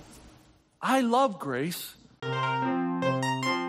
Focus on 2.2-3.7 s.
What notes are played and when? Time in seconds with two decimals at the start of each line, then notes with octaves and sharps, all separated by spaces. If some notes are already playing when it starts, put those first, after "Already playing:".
2.22 C3 A#4
2.32 C5
2.43 A#4
2.62 F3 C4
3.02 C3 C5
3.23 A#5
3.42 C4 C6
3.46 F3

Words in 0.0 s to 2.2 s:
I love Grace